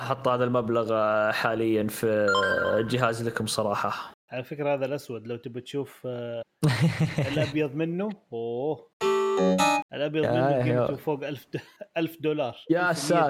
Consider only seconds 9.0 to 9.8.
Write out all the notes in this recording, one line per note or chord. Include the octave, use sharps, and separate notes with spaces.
A3 G4
F#2
D4 D#4 E5 G#5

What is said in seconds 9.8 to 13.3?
الأبيض منه قيمته فوق 1000 1000 دولار يا 1100